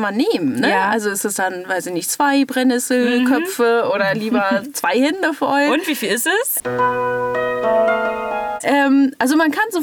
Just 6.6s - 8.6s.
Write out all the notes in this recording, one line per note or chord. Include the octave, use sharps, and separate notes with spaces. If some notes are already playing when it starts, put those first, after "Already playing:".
B2
B4
D#5
A3
F5
D#5
G#5